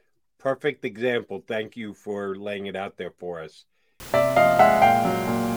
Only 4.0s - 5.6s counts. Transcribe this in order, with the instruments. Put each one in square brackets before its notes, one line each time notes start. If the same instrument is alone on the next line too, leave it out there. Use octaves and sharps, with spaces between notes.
[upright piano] C3 D5 E5
F3 D#5 F5
G#3 E5 F#5
A#2 F5 G5
F#3
A#2